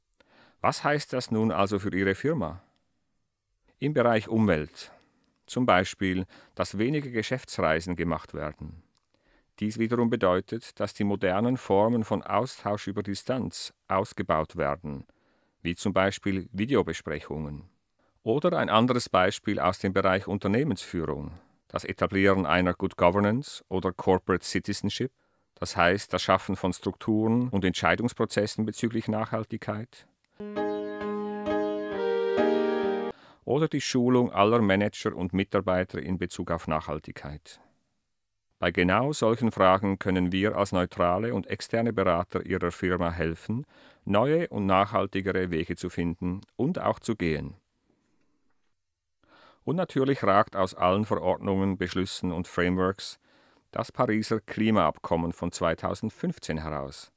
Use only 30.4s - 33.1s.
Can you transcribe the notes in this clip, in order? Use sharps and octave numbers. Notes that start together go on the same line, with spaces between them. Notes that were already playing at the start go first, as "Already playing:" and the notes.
Already playing: G#3
D#4 G#4
G#3
D#4 G#4
G3 G4 A#4
A#3 D#4 G#4
G3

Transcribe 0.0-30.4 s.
Was heißt das nun also für Ihre Firma? Im Bereich Umwelt. Zum Beispiel, dass weniger Geschäftsreisen gemacht werden. Dies wiederum bedeutet, dass die modernen Formen von Austausch über Distanz ausgebaut werden, wie zum Beispiel Videobesprechungen. Oder ein anderes Beispiel aus dem Bereich Unternehmensführung, das Etablieren einer Good Governance oder Corporate Citizenship, das heißt das Schaffen von Strukturen und Entscheidungsprozessen bezüglich Nachhaltigkeit,